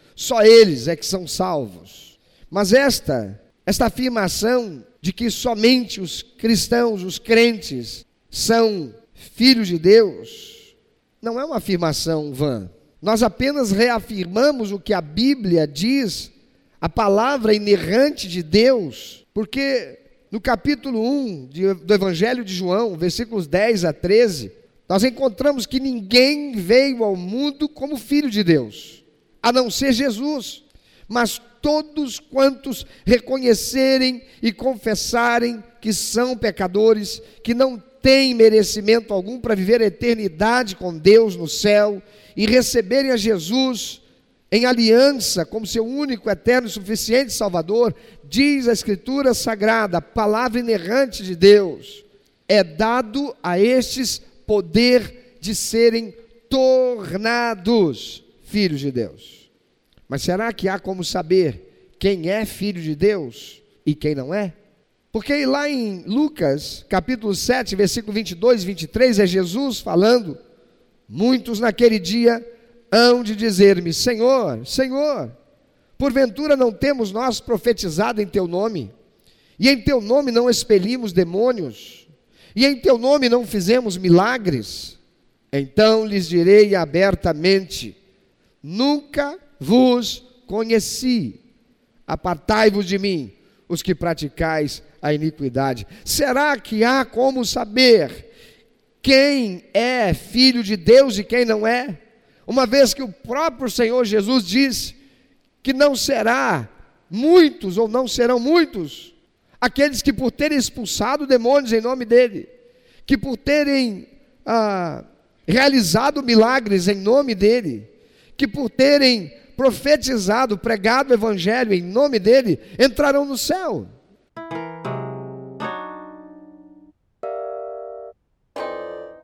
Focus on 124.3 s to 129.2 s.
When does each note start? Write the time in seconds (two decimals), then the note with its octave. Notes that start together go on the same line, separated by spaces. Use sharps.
124.36 E4
124.51 E3 A#4
124.84 C3 F#3 G#3
125.60 D4 D#4 F#4 C#5
127.23 G4 A#4 D5 E5 F5 E6
128.56 F2 E3 C4 D#4 D5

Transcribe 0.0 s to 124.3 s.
só eles é que são salvos. Mas esta, esta afirmação de que somente os cristãos, os crentes, são filhos de Deus, não é uma afirmação vã. Nós apenas reafirmamos o que a Bíblia diz, a palavra inerrante de Deus, porque no capítulo 1 de, do Evangelho de João, versículos 10 a 13, nós encontramos que ninguém veio ao mundo como filho de Deus, a não ser Jesus. Mas todos quantos reconhecerem e confessarem que são pecadores, que não têm merecimento algum para viver a eternidade com Deus no céu e receberem a Jesus em aliança como seu único, eterno e suficiente Salvador, diz a Escritura Sagrada, palavra inerrante de Deus, é dado a estes poder de serem tornados filhos de Deus. Mas será que há como saber quem é filho de Deus e quem não é? Porque lá em Lucas, capítulo 7, versículo 22 e 23, é Jesus falando: muitos naquele dia hão de dizer-me: Senhor, Senhor, porventura não temos nós profetizado em teu nome, e em teu nome não expelimos demônios, e em teu nome não fizemos milagres? Então lhes direi abertamente: Nunca vos conheci, apartai-vos de mim, os que praticais a iniquidade. Será que há como saber quem é filho de Deus e quem não é? uma vez que o próprio Senhor Jesus disse que não será muitos ou não serão muitos aqueles que por terem expulsado demônios em nome dele, que por terem ah, realizado milagres em nome dele, que por terem profetizado, pregado o evangelho em nome dele, entrarão no céu.